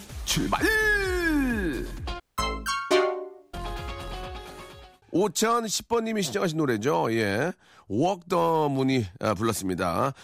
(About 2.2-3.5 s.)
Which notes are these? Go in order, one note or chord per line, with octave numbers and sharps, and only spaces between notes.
A1 C6 E6
C#6 F6 G6
D4 F#4 G4 D#5 F5 C6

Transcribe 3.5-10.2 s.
5010번님이 신청하신 노래죠. 예. Walk the Moon이 아, 불렀습니다.